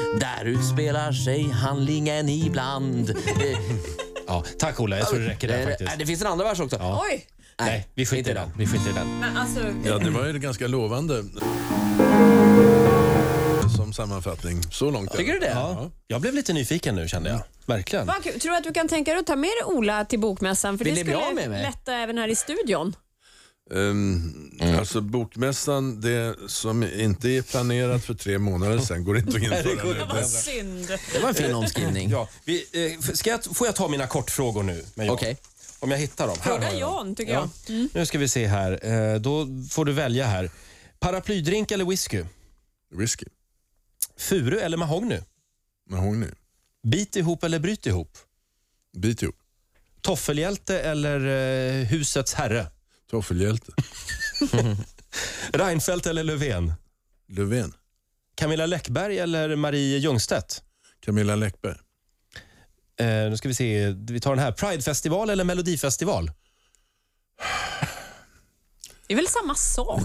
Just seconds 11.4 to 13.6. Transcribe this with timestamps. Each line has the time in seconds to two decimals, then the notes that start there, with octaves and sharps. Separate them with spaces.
11.41 A#1
11.70 G#2
11.99 G#1 C4
12.11 G#3
12.18 A#3
12.28 G#2
12.37 G#3
12.57 F1 A#3
12.86 D#2
13.15 D#2
13.44 D#3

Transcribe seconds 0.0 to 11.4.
Där utspelar sig handlingen ibland. Eh, Ja, tack Ola, jag tror det räcker där faktiskt. Det finns en andra vers också. Oj! Nej, vi skiter i den. Vi skiter i den. Men alltså, Ja, det var ju ganska lovande